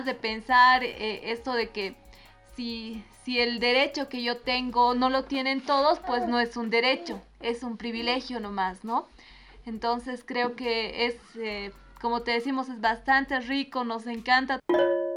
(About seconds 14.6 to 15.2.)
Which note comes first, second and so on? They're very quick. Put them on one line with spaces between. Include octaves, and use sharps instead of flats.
F4 D#5 C#5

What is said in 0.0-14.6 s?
de pensar esto de que si, el derecho que yo tengo no lo tienen todos, pues no es un derecho, es un privilegio nomás, ¿no? Entonces creo que es, como te decimos, es bastante rico, nos encanta